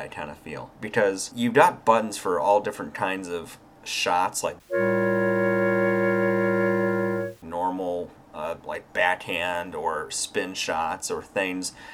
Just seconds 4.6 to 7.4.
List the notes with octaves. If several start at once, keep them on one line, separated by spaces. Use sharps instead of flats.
A2 G3 F4 A#4 C#5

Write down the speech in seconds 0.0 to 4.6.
I kind of feel because you've got buttons for all different kinds of shots, like